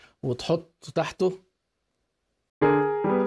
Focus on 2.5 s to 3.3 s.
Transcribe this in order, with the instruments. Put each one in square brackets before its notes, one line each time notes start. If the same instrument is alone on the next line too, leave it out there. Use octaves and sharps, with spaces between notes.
[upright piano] D3 G#4 A#4
G3
B3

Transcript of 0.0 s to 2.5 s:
وتحط تحته